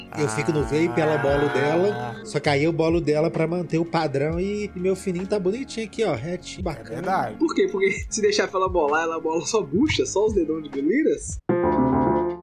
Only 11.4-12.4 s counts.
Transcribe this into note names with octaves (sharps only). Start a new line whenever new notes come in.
F3
D2
C3
D2
F3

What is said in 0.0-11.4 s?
Eu fico no vape, ela bolo dela. Só que aí eu bolo dela pra manter o padrão e, e meu fininho tá bonitinho aqui, ó. Retinho, É bacana. verdade. Por quê? Porque se deixar pra ela bolar, ela bola só bucha, só os dedão de goliras?